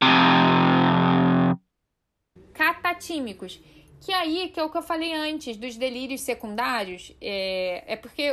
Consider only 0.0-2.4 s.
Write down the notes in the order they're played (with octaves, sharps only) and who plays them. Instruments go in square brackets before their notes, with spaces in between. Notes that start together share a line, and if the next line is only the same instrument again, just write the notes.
[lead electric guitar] F2 C3